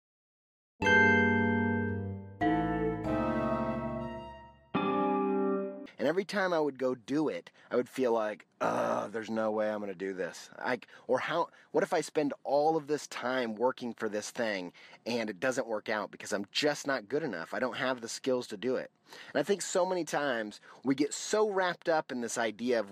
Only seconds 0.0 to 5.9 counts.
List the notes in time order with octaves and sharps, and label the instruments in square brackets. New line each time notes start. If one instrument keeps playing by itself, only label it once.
[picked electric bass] G2 [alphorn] A#3 [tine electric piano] G#4 B4 G6 [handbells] A5 C7
[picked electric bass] A1 E3 [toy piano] D#4 F5 [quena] A4
[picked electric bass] C#2 A#2 [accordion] A3 C4 D#4 [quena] E5 [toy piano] G#5
[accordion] A#5
[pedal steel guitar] G3 C4 D4 G#5 D6